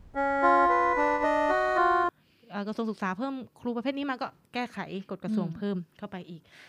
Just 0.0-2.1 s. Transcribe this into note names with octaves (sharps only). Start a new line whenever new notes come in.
C#4
F4
B4
D4
D#5
F#4
F4